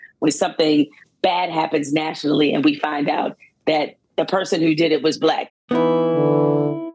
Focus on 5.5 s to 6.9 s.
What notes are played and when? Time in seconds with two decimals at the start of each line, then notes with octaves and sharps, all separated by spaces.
5.71 E3 B3 D#4 E4
6.15 D3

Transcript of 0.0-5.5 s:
when something bad happens nationally and we find out that the person who did it was black.